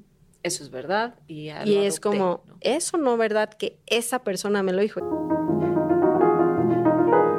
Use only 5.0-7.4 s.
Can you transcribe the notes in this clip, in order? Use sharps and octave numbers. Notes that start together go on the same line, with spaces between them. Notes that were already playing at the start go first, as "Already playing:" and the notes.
Already playing: F2 F4 G#4
D#4
D#4
F#2 D#3 G#3 F4
F4
D#4
F4
D#4 F#4
F#4
F4 G#4
F4
B2 F4
G#3
F4
D#4
F4
A#4
G#4 B4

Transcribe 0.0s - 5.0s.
Eso es verdad. Y, ya Y lo es adopté, como, ¿no? eso no, ¿verdad? Que esa persona me lo dijo.